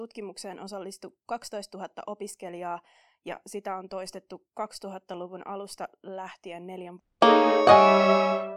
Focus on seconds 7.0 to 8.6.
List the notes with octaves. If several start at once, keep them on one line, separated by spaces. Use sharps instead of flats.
A3 A#3 D#4 G#4 C#5
G3 D#5 E5 F#5 G#5 C#6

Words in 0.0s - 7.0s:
tutkimukseen osallistui 12 000 opiskelijaa ja sitä on toistettu 2000-luvun alusta lähtien neljän